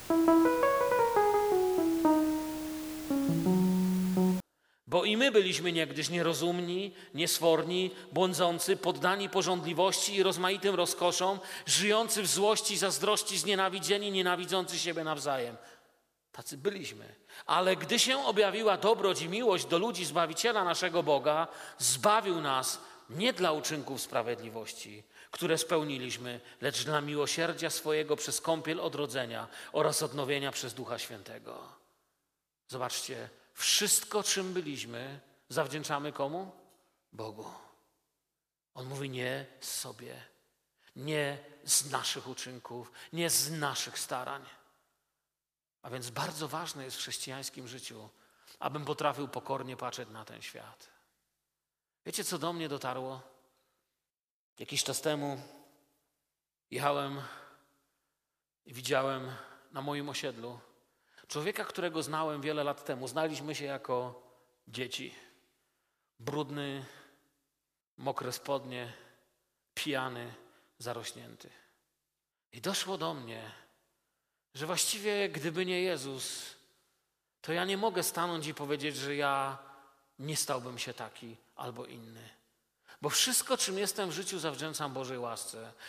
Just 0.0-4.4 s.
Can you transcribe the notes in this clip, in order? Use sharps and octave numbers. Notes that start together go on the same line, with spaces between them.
E4
E4
B4
C#5
B4
B4
A#4
G#4
G#4
F#4
E4
D#4
C#4
E3
F#3
F#3